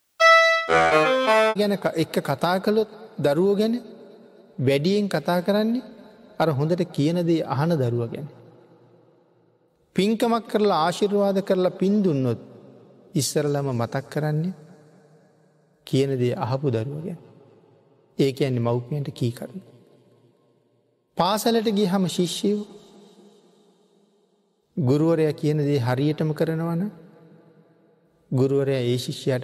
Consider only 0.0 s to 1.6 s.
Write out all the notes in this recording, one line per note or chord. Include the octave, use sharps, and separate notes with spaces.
E5
E2
D#3
C4
A3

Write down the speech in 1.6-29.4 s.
ගැන එක්ක කතා කළොත් දරුව ගැන වැඩියෙන් කතා කරන්නේ අර හොඳට කියනදේ අහන දරුව ගැන. පින්කමක් කරලා ආශිර්වාද කරලා පින්දුන්නොත් ඉස්සරලම මතක් කරන්නේ කියන දේ අහපු දරුවගෙන් ඒක ඇන්නේ මව්පියන්ට කීකරු. පාසලට ගිය හම ශිෂ්‍යයෝ ගුරුවරය කියන දේ හරියටම කරනවන ගුරුවරය ඒ ශිෂ්‍යයට